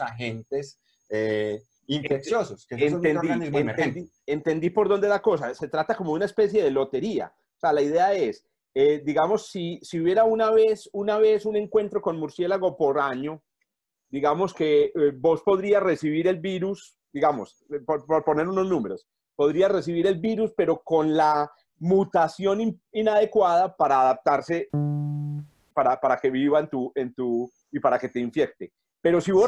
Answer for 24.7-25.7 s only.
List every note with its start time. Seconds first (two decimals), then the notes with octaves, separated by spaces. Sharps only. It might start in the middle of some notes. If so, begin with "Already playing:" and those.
24.74 D3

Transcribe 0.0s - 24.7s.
agentes eh, infecciosos, que entendí, entendí, por dónde la cosa. Se trata como una especie de lotería. O sea, la idea es, eh, digamos, si, si hubiera una vez, una vez un encuentro con murciélago por año, digamos que eh, vos podrías recibir el virus, digamos, eh, por, poner unos números, podría recibir el virus, pero con la mutación inadecuada para adaptarse,